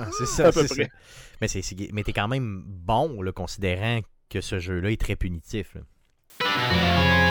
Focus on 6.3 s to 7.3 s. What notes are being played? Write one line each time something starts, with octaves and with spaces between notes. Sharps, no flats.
D4 B4 E6
B2
F2 F#4 D5
F3 A3
C3 G#4 C#5 B5
C6